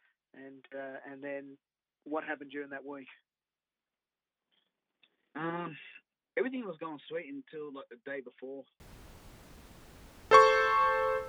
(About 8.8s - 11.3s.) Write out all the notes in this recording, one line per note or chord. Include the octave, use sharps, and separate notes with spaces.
A4 C5 C#6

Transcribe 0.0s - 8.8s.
and uh, and then what happened during that week? Um, everything was going sweet until like the day before,